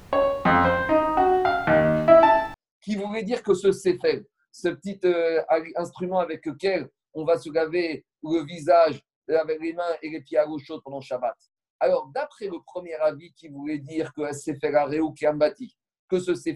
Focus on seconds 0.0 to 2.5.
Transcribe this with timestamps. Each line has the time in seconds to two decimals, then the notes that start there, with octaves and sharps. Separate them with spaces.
0.13 C#5
0.45 F2
0.65 C5
0.89 D#4
1.17 F#4
1.45 F5
1.67 D#2
2.08 E4
2.23 A5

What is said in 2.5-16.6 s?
qui voulait dire que ce Sefer, ce petit euh, instrument avec lequel on va se laver le visage avec les mains et les pieds à l'eau chaude pendant Shabbat. Alors, d'après le premier avis qui voulait dire que que ce